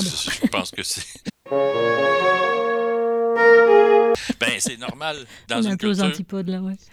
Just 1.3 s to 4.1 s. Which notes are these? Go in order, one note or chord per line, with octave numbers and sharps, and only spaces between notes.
C#3 C#5
A#2
C#3
F#3
A#3
A#4
G#4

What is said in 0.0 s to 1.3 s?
je pense que c'est.